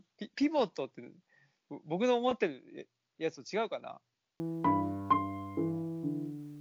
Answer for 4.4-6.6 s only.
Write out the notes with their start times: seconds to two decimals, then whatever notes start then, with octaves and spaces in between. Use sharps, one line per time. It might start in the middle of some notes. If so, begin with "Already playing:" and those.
Already playing: E3
4.64 G2 B5
5.10 G2 C6
5.57 E3
6.03 D3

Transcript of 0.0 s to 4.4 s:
ピピボットって、ぼ僕の思ってるやつと違うかな？